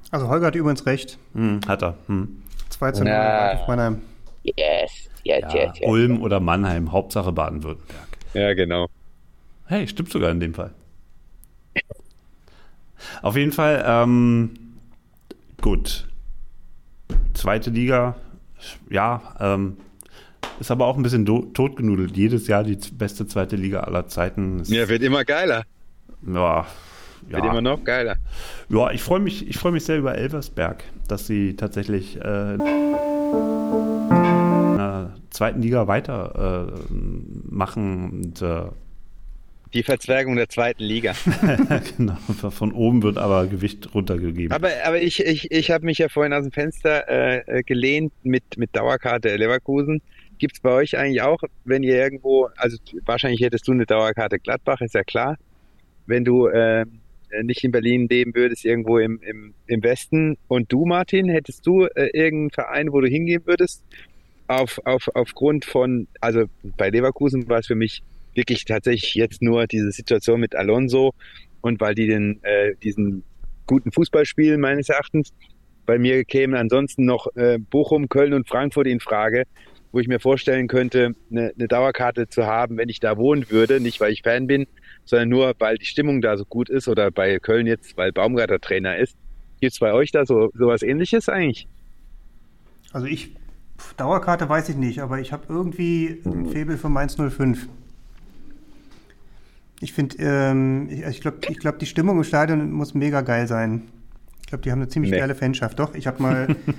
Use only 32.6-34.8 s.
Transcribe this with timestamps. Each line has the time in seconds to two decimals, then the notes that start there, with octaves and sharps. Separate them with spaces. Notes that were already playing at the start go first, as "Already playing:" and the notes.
Already playing: D4
32.93 D4
33.33 A3
33.72 A3
34.11 F3
34.51 D4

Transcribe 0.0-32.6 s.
Also Holger hat übrigens recht. Hm, hat er. Hm. 2 zu 0 Na. auf Mannheim. Yes, yes, Ja, yes, yes. Ulm oder Mannheim, Hauptsache Baden-Württemberg. Ja, genau. Hey, stimmt sogar in dem Fall. Auf jeden Fall, ähm, gut. Zweite Liga, ja, ähm, ist aber auch ein bisschen totgenudelt. Jedes Jahr die beste zweite Liga aller Zeiten. Ist, Ja, wird immer geiler. ja, Wird immer ja, noch geiler. ja, ich freue mich, ich freue mich sehr über Elversberg, dass sie tatsächlich äh, in